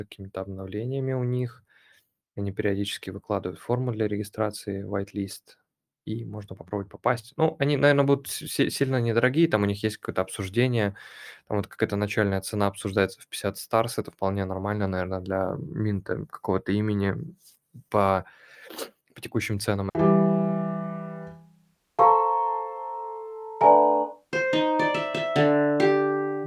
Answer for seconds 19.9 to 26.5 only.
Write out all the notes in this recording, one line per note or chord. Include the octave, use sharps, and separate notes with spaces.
E3 G3
A4 C5 F5 A#5 C#6
A3 B3 D4 G#5 A#5
C5
D#4
D5
E5
E5
D3
G4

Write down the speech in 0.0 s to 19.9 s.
какими-то обновлениями у них. Они периодически выкладывают форму для регистрации, whitelist. И можно попробовать попасть. Ну, они, наверное, будут си- сильно недорогие, там у них есть какое-то обсуждение, там вот какая-то начальная цена обсуждается в 50 старс, это вполне нормально, наверное, для минта какого-то имени по, по текущим ценам